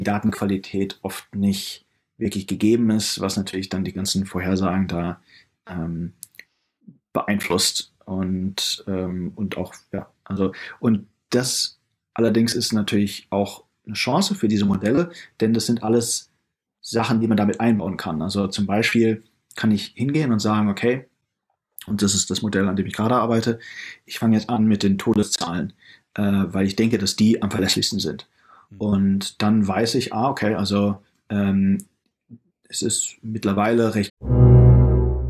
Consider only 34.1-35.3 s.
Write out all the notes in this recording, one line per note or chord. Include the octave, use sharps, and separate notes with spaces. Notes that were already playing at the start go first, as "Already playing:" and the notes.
C2 B2